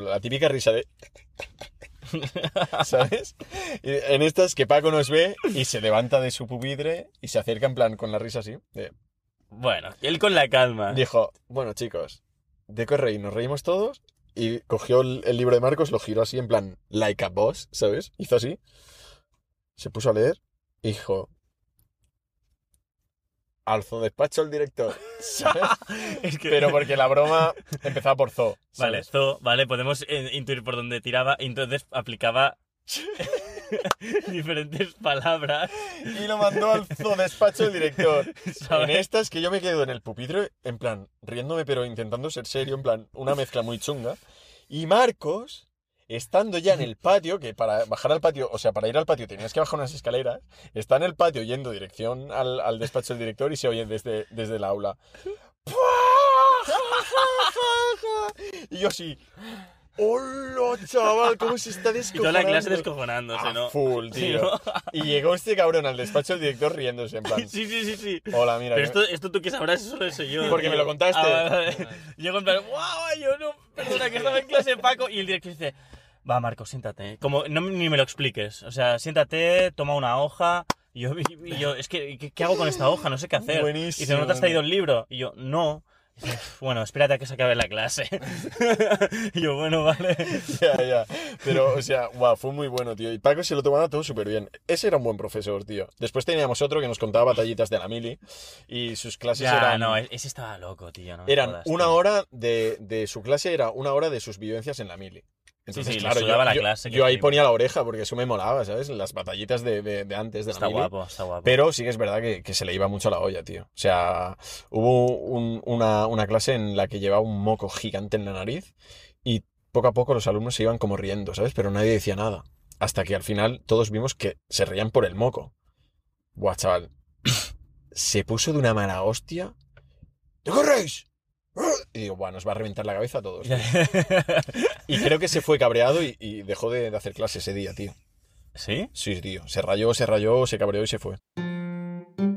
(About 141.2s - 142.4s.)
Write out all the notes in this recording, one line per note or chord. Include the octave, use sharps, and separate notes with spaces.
F3
G3